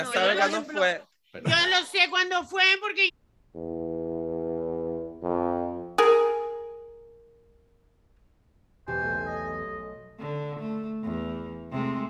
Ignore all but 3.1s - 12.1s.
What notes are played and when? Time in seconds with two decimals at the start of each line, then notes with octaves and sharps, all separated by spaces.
3.56 E2
5.23 F2
5.98 G#4 A#4
8.88 E2 B2 G4 C5 G#5
9.01 B1 A3
9.26 D#5
10.19 D3
10.59 A3
11.03 E2
11.71 C3 G#3 A3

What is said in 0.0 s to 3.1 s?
No, sabe cuándo fue. Yo lo sé cuándo fue porque